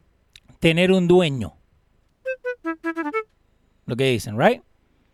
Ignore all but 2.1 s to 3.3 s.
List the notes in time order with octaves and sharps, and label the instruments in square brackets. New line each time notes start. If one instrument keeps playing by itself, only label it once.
[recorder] C5
B4
E4
E4
E4
D4
A4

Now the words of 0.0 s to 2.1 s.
tener un dueño.